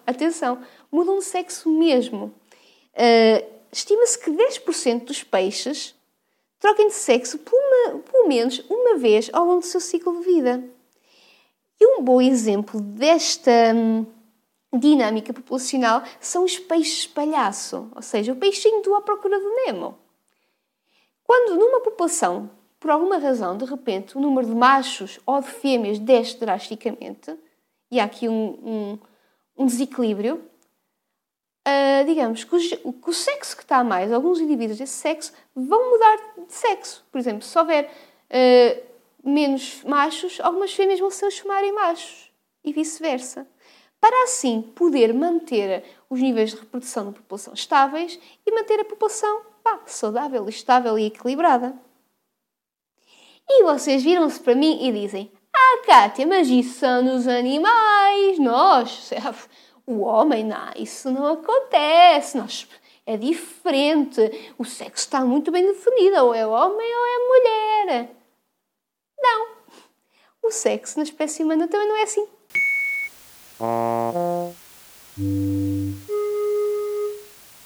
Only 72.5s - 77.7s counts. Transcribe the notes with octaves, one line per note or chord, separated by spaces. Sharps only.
C#7
A#2
F3
G2
G#4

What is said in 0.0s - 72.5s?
Atenção, mudam de sexo mesmo. Uh, estima-se que 10% dos peixes troquem de sexo pelo, pelo menos uma vez ao longo do seu ciclo de vida. E um bom exemplo desta hum, dinâmica populacional são os peixes palhaço, ou seja, o peixinho do à procura do Nemo. Quando numa população, por alguma razão, de repente, o número de machos ou de fêmeas desce drasticamente, e há aqui um, um, um desequilíbrio, uh, digamos, que o, que o, sexo que está mais, alguns indivíduos desse sexo, vão mudar de sexo. Por exemplo, se houver uh, menos machos, algumas fêmeas vão se transformar em machos e vice-versa. Para assim poder manter os níveis de reprodução da população estáveis e manter a população pá, saudável, estável e equilibrada. E vocês viram-se para mim e dizem: Ah, Kátia, mas isso são nos animais, nós, o homem, não, isso não acontece. Nós, é diferente. O sexo está muito bem definido. Ou é homem ou é mulher. Não. O sexo na espécie humana também não é assim